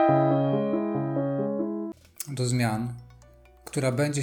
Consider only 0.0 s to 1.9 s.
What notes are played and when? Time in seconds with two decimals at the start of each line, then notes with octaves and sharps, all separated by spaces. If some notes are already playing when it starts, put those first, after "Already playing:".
Already playing: E4 D#5 G5
0.08 C#3
0.31 C#4
0.52 G#3
0.73 E4
0.94 C#3
1.16 C#4
1.38 G#3
1.59 E4